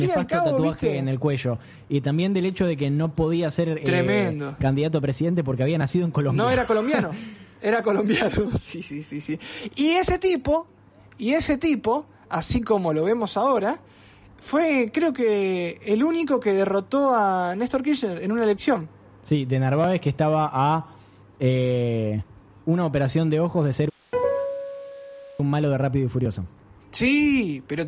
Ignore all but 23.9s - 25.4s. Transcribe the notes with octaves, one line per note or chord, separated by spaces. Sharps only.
B4
C#5